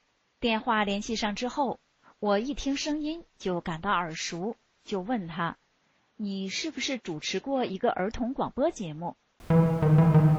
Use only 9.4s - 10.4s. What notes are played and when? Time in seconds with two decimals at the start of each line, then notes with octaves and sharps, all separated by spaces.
9.50 E3
9.82 D#3
9.98 E3
10.14 D#3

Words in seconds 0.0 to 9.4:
电话联系上之后，我一听声音就感到耳熟，就问他：“你是不是主持过一个儿童广播节目？”